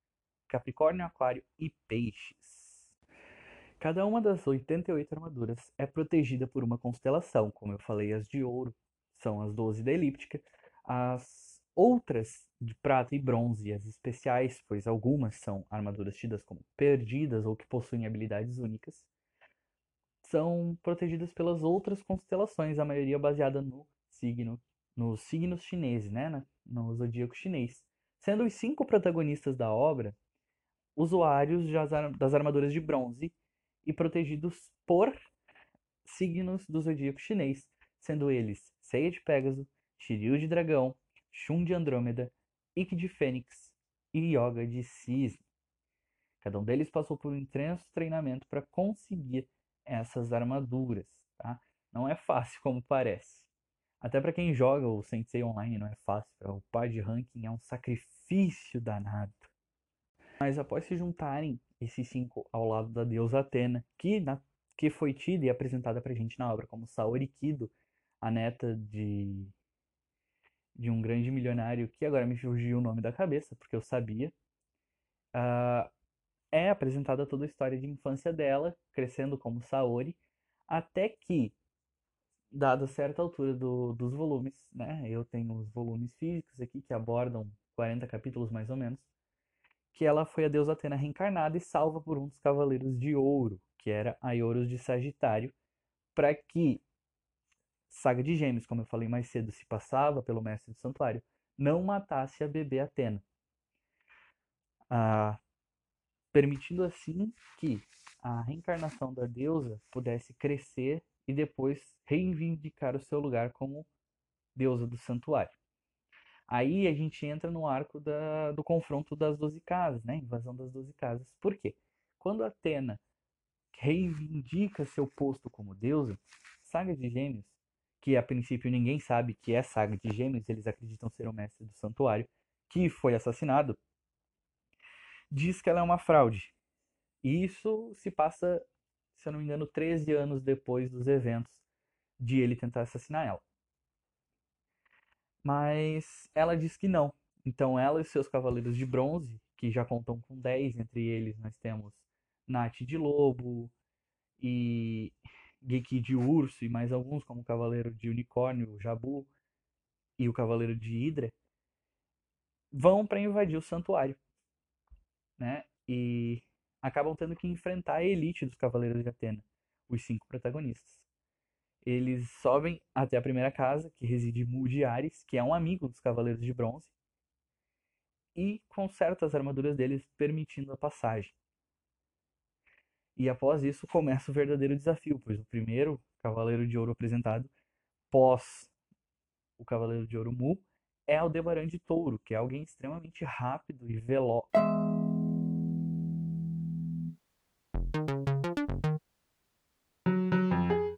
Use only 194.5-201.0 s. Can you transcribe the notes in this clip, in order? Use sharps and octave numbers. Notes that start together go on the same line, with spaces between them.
E2 G#3 E5
F1
D#3
C#3
C#3
F3
D4
F#1
D#3
F#3
F#3
F2
G#4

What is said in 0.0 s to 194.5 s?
Capricórnio, Aquário e Peixes. Cada uma das 88 armaduras é protegida por uma constelação, como eu falei, as de ouro são as 12 da elíptica, as outras de prata e bronze, as especiais, pois algumas são armaduras tidas como perdidas ou que possuem habilidades únicas, são protegidas pelas outras constelações, a maioria baseada no signo, nos signos chineses, né, no zodíaco chinês. Sendo os cinco protagonistas da obra usuários das armaduras de bronze e protegidos por signos do zodíaco chinês, sendo eles Ceia de Pégaso, Shiryu de Dragão, Shun de Andrômeda, Ikki de Fênix e Yoga de Cisne. Cada um deles passou por um intenso treinamento para conseguir essas armaduras, tá? Não é fácil como parece. Até para quem joga o Sensei Online não é fácil. O par de ranking é um sacrifício danado. Mas após se juntarem esses cinco ao lado da deusa Atena, que, na, que foi tida e apresentada pra gente na obra como Saori Kido, a neta de, de um grande milionário que agora me fugiu o nome da cabeça, porque eu sabia, uh, é apresentada toda a história de infância dela, crescendo como Saori, até que, dada certa altura do, dos volumes, né, eu tenho os volumes físicos aqui que abordam 40 capítulos mais ou menos, que ela foi a deusa Atena reencarnada e salva por um dos cavaleiros de ouro, que era Aioros de Sagitário, para que Saga de Gêmeos, como eu falei mais cedo, se passava pelo mestre do santuário, não matasse a bebê Atena. Ah, permitindo assim que a reencarnação da deusa pudesse crescer e depois reivindicar o seu lugar como deusa do santuário. Aí a gente entra no arco da, do confronto das doze casas, né? Invasão das doze casas. Por quê? Quando Atena reivindica seu posto como deusa, Saga de Gêmeos, que a princípio ninguém sabe que é Saga de Gêmeos, eles acreditam ser o mestre do santuário, que foi assassinado, diz que ela é uma fraude. E isso se passa, se eu não me engano, 13 anos depois dos eventos de ele tentar assassinar ela. Mas ela diz que não. Então ela e seus cavaleiros de bronze, que já contam com 10, entre eles nós temos Nath de Lobo e Geki de Urso e mais alguns, como o Cavaleiro de Unicórnio, o Jabu e o Cavaleiro de Hidra, vão para invadir o santuário, né? E acabam tendo que enfrentar a elite dos Cavaleiros de Atena, os cinco protagonistas. Eles sobem até a primeira casa, que reside Mu Ares, que é um amigo dos Cavaleiros de Bronze, e conserta as armaduras deles, permitindo a passagem. E após isso começa o verdadeiro desafio, pois o primeiro Cavaleiro de Ouro apresentado, pós o Cavaleiro de Ouro Mu, é Aldebaran de Touro, que é alguém extremamente rápido e veloz.